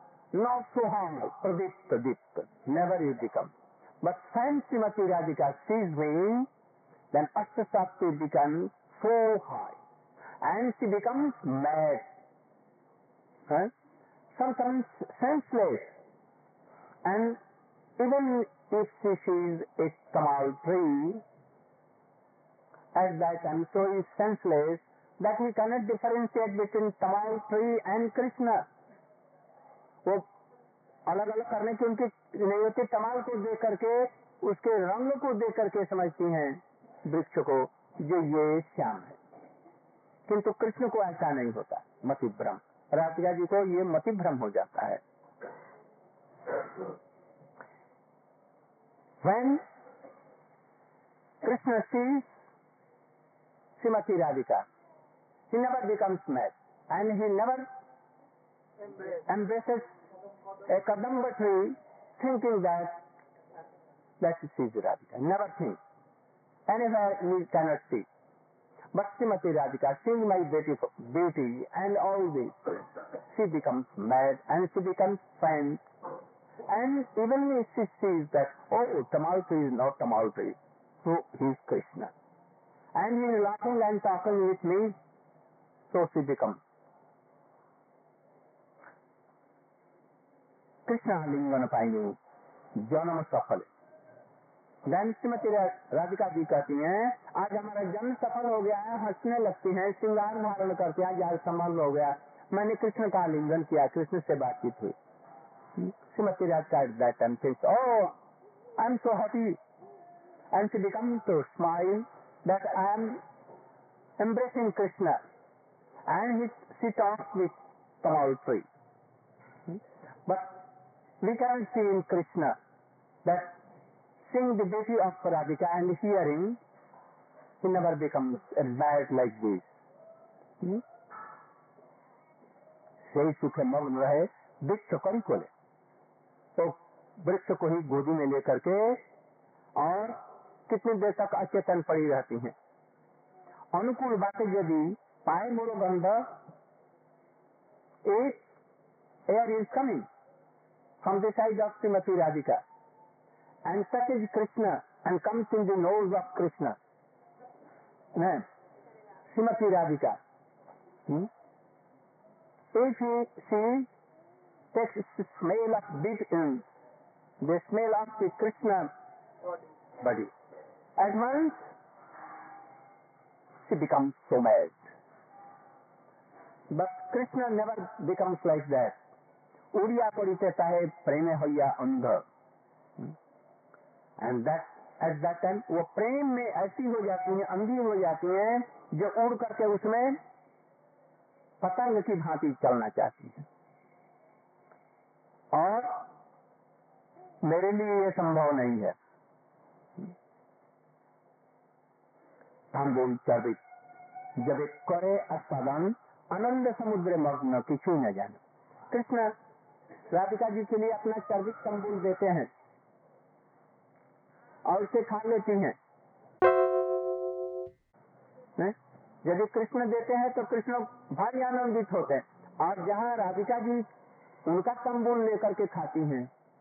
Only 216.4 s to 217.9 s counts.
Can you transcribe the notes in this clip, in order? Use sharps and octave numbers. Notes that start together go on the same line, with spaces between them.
F#4 C5 E5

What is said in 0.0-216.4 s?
not so high, pradip, pradip. Never you become. But Srimati Radhika sees me, then Ashtaswastik becomes so high. And she becomes mad. Huh? Sometimes senseless. And even if she sees a tamal tree, as that and so is senseless that he cannot differentiate between tamal tree and krishna. वो अलग अलग करने की उनकी नहीं होती। तमाल को देख करके, उसके रंग को देख करके समझती हैं वृक्ष को, जो ये श्याम है। किंतु कृष्ण को ऐसा नहीं होता। मति भ्रम राधिका जी को ये मति भ्रम हो जाता है। When Krishna see Srimati Radhika, he never becomes mad and he never embraces a kadamba tree thinking that that she is Radhika. Never think. Anywhere we cannot see. But Srimati Radhika, seeing my beauty, beauty and all this, she becomes mad and she becomes faint and even if she sees that, oh, Tamal tree is not Tamal tree, so he is Krishna. And he is laughing and talking with me, so she becomes. Krishna लिंगन पाएँगे जन्म सफल then Shrimati Radhika ji कहती हैं आज हमारा जन्म सफल हो गया है हंसने लगती हैं श्रृंगार धारण करती हैं आज संबंध हो गया मैंने कृष्ण का लिंगन किया कृष्ण से बातचीत हुई that time thinks, oh, I'm so happy. And she becomes to smile that I am embracing Krishna. And he, she talks with Tamal tree. But we can see in Krishna that seeing the beauty of Radhika and hearing, he never becomes a mad like this. Hmm? सही सुखे मग्न रहे वृक्ष करी को ले तो वृक्ष को ही गोदी में लेकर के और कितनी देर तक अचेतन पड़ी रहती है? अनुकूल बातें यदि पाए मोरो गंधर एक air is coming from the side of Srimati Radhika and such is Krishna and comes in the nose of Krishna Srimati Radhika if you see takes smell of beat in the smell of the Krishna body At once she becomes so mad. But Krishna never becomes like that. उड़िया पड़िते चाहे प्रेम होया अंध and that at that time वो प्रेम में ऐसी हो जाती है अंधी हो जाती है, जो उड़ करके उसमें पतंग की भांति चलना चाहती है और मेरे लिए ये संभव नहीं है तांबूल चर्बित जब एक करे अस्पदन आनंद समुद्र मग्न किचू न जाने कृष्ण राधिका जी के लिए अपना चर्बित तंबूल देते हैं और उसे खा लेती हैं